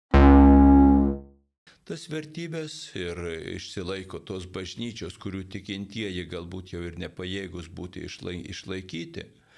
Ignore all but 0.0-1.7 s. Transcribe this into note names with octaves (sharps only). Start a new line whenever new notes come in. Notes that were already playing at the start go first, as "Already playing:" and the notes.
C#2 C#4